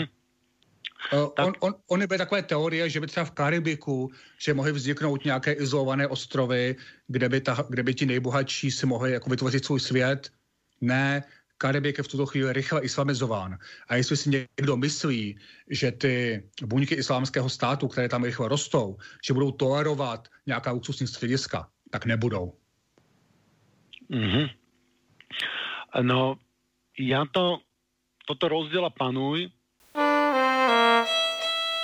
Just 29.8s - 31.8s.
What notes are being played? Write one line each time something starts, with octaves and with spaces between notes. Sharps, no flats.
D4 B4
C4 C5
A#3 E5
E5
E5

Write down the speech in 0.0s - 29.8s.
Uh, tak... on, on, ony byly takové teorie, že by třeba v Karibiku, že mohly vzniknout nějaké izolované ostrovy, kde by, ta, kde by ti nejbohatší si mohli jako vytvořit svůj svět. Ne, Karibik je v tuto chvíli rychle islamizován. A jestli si někdo myslí, že ty buňky islámského státu, které tam rychle rostou, že budou tolerovat nějaká luxusní střediska, tak nebudou. Mm-hmm. No, já to, toto rozděla panuj,